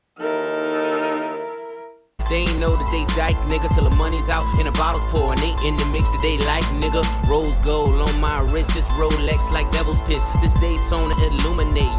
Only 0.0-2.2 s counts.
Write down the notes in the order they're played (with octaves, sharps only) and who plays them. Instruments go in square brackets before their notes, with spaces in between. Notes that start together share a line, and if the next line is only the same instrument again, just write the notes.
[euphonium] D#2 [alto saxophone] D#4 [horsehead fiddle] E4 A#4 [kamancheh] A4 F6